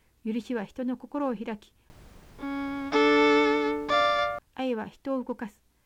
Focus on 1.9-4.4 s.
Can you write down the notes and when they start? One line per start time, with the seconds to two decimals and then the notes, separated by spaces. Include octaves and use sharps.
2.39 C#4
2.92 D4 A4
3.89 D5 F5